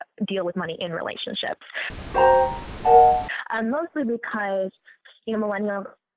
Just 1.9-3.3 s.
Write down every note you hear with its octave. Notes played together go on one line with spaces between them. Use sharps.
F#4 C5 G5 A#5
A#4 D#5 F#5 A5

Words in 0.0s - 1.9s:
deal with money in relationships.